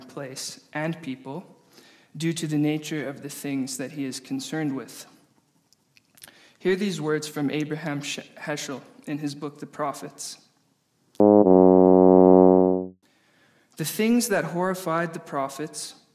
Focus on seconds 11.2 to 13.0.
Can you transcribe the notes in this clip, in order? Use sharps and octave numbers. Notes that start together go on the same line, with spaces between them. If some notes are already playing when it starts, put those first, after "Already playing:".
Already playing: G#2
F#2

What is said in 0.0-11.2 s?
place, and people due to the nature of the things that he is concerned with. Hear these words from Abraham Heschel in his book, The Prophets.